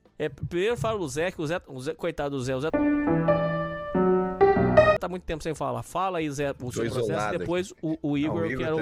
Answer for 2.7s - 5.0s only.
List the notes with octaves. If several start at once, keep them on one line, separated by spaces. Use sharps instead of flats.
D4
E3
D5
F#3
G4
B1
D#5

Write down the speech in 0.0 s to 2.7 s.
É, primeiro fala o Zé, que o Zé, o Zé, coitado do Zé, o Zé